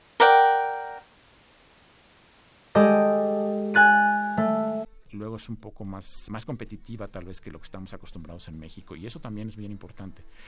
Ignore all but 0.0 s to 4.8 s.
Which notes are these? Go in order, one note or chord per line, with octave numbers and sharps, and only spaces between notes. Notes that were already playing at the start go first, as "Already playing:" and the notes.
A#4 D5 F#5 G5
G#3 G4 A4 D#5
G#5 F#6 A6 D#7
A3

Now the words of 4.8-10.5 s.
luego es un poco más, más competitiva tal vez que lo que estamos acostumbrados en México. Y eso también es bien importante,